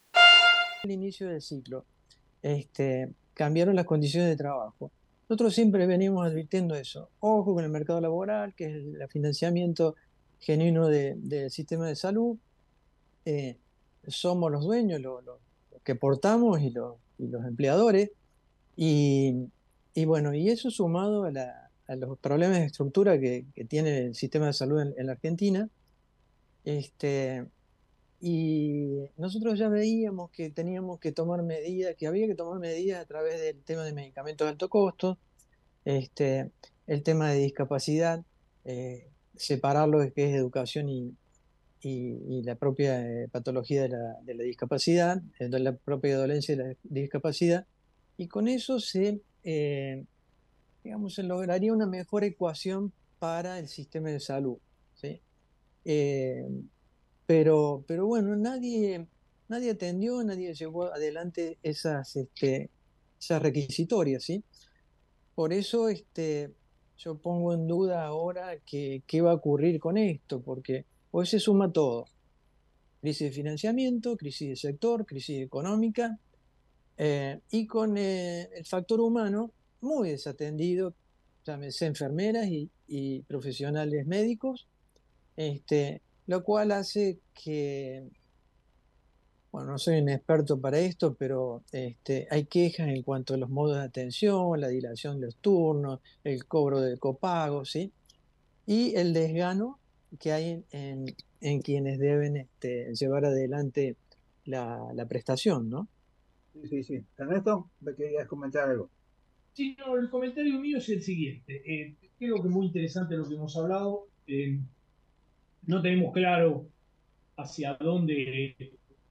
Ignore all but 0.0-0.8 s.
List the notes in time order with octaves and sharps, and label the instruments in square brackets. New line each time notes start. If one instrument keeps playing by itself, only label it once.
[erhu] F5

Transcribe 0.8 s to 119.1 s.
el inicio del ciclo. Este, cambiaron las condiciones de trabajo. Nosotros siempre venimos advirtiendo eso. Ojo con el mercado laboral, que es el financiamiento genuino del sistema de salud. somos los dueños, los, que portamos y los, y los empleadores. Y, bueno, y eso sumado a, los problemas de estructura que, tiene el sistema de salud en, la Argentina, este, y nosotros ya veíamos que teníamos que tomar medidas, que había que tomar medidas a través del tema de medicamentos de alto costo, este, el tema de discapacidad, eh, separar lo que es educación y, y, la propia eh, patología de la, de la discapacidad, eh, la propia dolencia de la discapacidad, y con eso se, eh, digamos, se lograría una mejor ecuación para el sistema de salud. ¿sí? Pero, pero bueno, nadie, nadie atendió, nadie llevó adelante esas, este, esas requisitorias. ¿sí? Por eso este, yo pongo en duda ahora qué va a ocurrir con esto, porque Hoy se suma todo. Crisis de financiamiento, crisis de sector, crisis económica, eh, y con eh, el factor humano muy desatendido, llámese enfermeras y, profesionales médicos, este, lo cual hace que, bueno, no soy un experto para esto, pero este, hay quejas en cuanto a los modos de atención, la dilación de los turnos, el cobro del copago, ¿sí? Y el desgano que hay en, quienes deben este, llevar adelante la, prestación, ¿no? Sí, sí, sí. Ernesto, ¿me querías comentar algo? Sí, no, el comentario mío es el siguiente. Eh, creo que es muy interesante lo que hemos hablado. Eh, no tenemos claro hacia dónde